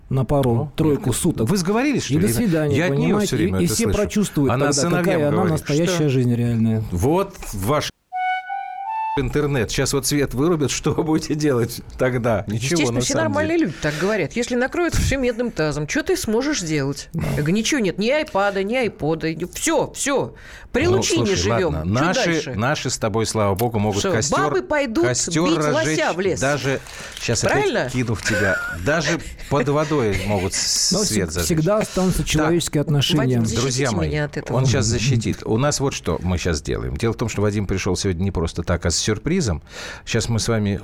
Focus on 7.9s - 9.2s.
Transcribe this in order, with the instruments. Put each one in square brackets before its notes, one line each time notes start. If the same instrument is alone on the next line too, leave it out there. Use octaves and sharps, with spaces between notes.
[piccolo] F#5
G5
A5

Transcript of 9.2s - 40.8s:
интернет. Сейчас вот свет вырубят, что вы будете делать тогда? Ничего, Естественно, все нормальные деле. люди так говорят. Если накроется все медным тазом, что ты сможешь сделать? Я говорю, ничего нет, ни айпада, ни айпода. Все, все. При ну, лучине слушай, живем. Ладно. Наши, наши с тобой, слава богу, могут что, костер, бабы пойдут костер бить разжечь, лося в лес. Даже, сейчас Правильно? опять кину в тебя, даже под водой могут свет зажечь. Всегда останутся человеческие отношения. Вадим, Друзья мои, от этого. он сейчас защитит. У нас вот что мы сейчас делаем. Дело в том, что Вадим пришел сегодня не просто так, а с сюрпризом. Сейчас мы с вами